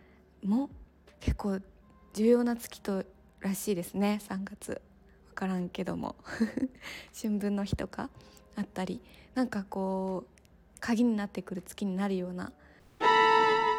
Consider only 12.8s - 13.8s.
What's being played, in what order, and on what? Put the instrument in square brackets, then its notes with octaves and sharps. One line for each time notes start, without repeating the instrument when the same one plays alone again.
[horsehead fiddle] A4 [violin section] A#5 B5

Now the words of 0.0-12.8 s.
も結構重要な月とらしいですね。3月。分からんけども。春分の日とかあったり。なんかこう鍵になってくる月になるような